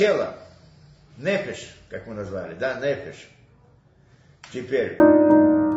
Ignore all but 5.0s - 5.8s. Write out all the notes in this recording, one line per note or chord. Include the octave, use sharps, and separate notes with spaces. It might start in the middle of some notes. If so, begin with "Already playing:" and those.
Already playing: D4 D#4 F4
D#4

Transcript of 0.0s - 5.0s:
тело. Нефиш, как мы назвали, да, нефиш. Теперь,